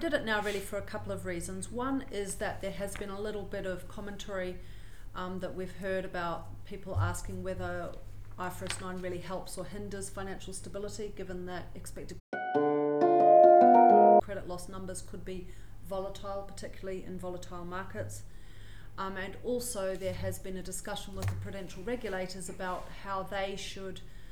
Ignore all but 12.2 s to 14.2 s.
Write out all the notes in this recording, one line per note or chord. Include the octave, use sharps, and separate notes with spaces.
F#5
D3
F4
D#5
F4
B3
A#4
G#3